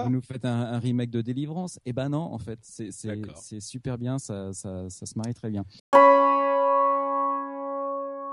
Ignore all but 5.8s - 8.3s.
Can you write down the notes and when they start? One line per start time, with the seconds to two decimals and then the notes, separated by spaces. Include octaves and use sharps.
5.93 C#4 B5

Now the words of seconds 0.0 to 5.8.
Vous nous faites un, un, remake de Délivrance Eh ben non, en fait, c'est c'est super bien, ça, ça ça se marie très bien.